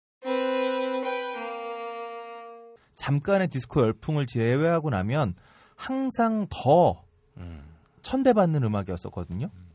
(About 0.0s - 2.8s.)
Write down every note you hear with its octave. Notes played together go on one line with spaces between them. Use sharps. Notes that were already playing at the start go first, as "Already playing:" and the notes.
C4 B4
B4 G5
A#3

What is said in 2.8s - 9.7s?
잠깐의 디스코 열풍을 제외하고 나면 항상 더 천대받는 음악이었었거든요.